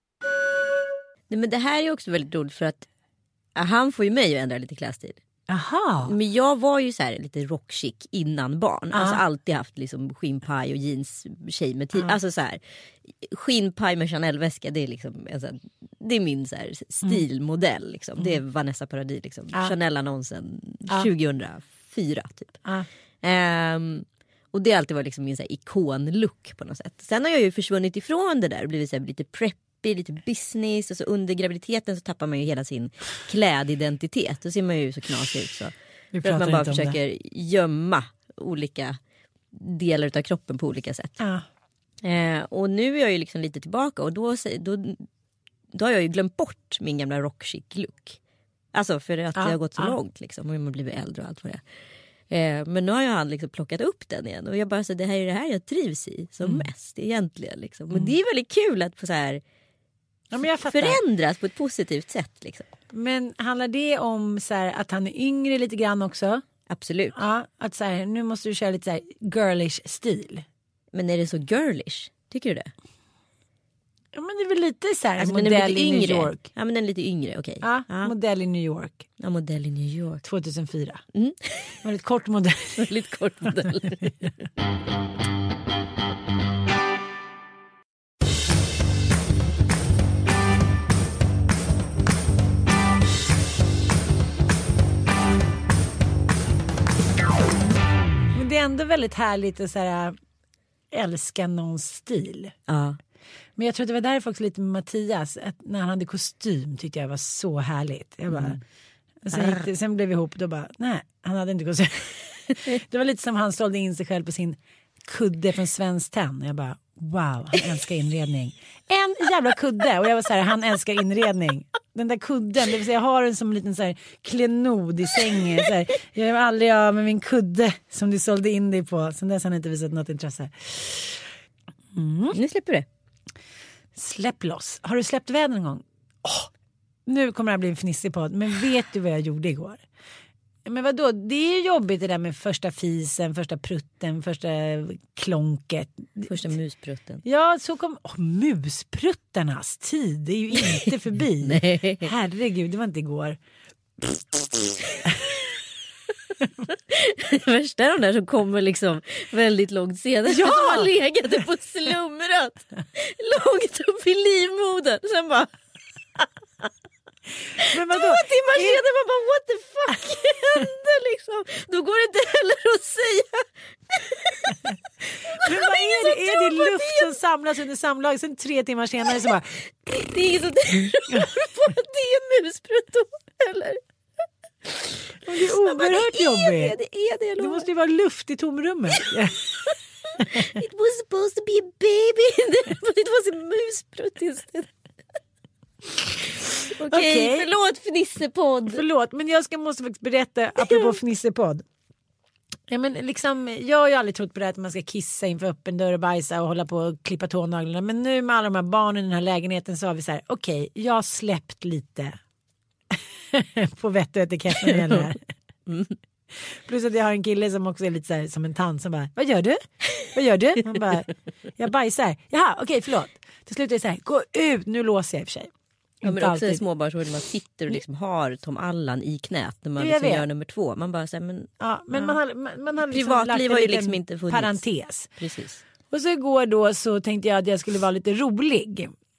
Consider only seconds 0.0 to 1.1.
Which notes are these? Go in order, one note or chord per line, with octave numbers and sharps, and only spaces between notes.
C#5 F#6